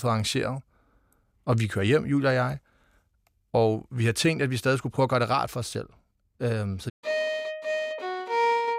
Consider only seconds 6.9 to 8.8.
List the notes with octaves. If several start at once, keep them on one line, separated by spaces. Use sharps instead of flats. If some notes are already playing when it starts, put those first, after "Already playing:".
D#5
D#5
F#4
A#4